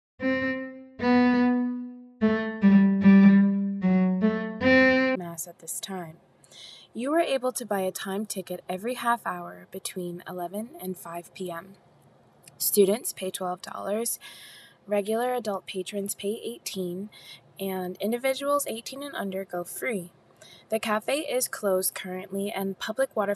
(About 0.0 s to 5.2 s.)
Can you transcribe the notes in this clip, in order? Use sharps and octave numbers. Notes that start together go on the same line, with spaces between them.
C4
B3
A3
G3
G3
F#3
A3
C4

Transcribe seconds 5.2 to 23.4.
mass at this time. You are able to buy a time ticket every half hour between 11 and 5 p.m. Students pay $12, regular adult patrons pay 18, and individuals 18 and under go free. The cafe is closed currently and public water